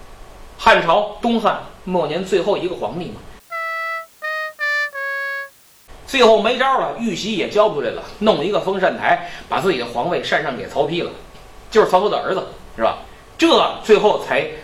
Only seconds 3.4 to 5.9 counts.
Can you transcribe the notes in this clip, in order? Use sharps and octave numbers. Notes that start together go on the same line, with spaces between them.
E5
D#5
D5
C#5